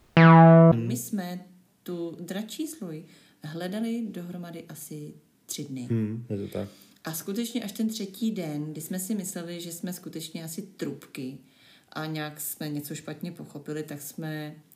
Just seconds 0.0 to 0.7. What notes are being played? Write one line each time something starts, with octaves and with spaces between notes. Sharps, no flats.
E3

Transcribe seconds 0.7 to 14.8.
A my jsme tu dračí sloj hledali dohromady asi tři dny. Hmm, je to tak. A skutečně až ten třetí den, kdy jsme si mysleli, že jsme skutečně asi trubky a nějak jsme něco špatně pochopili, tak jsme